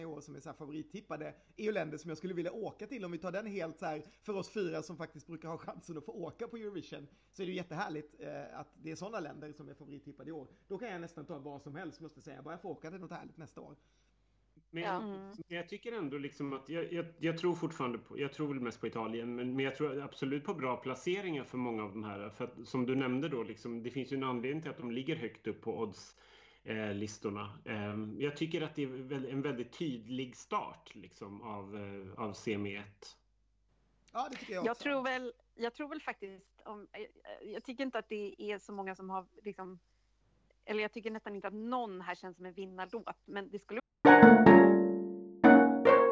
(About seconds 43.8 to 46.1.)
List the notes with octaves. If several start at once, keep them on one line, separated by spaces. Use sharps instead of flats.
D4 A#4 C5 F#5 G#5 A#5
A3 A#3 F#5
G3 C#4 F4 A4 G#5 A#5
A#3 C#4 D#4 F#5
A#4 C5 C#5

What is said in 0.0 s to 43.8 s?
år som är så här favorittippade är ju länder som jag skulle vilja åka till. Om vi tar den helt så här för oss fyra som faktiskt brukar ha chansen att få åka på Eurovision så är det ju jättehärligt eh, att det är sådana länder som är favorittippade i år. Då kan jag nästan ta vad som helst måste jag säga, bara jag får åka till något härligt nästa år. Men Ja. jag, men jag tycker ändå liksom att jag, jag, jag tror fortfarande på, jag tror väl mest på Italien, men, men jag tror absolut på bra placeringar för många av de här. För att, som du nämnde då, liksom, det finns ju en anledning till att de ligger högt upp på odds eh, listorna. Eh, jag tycker att det är en väldigt tydlig start liksom, av, eh, av CM1. Ja, det tycker jag också. Jag tror väl, jag tror väl faktiskt, om, jag, jag tycker inte att det är så många som har liksom, eller jag tycker nästan inte att någon här känns som en vinnarlåt, men det skulle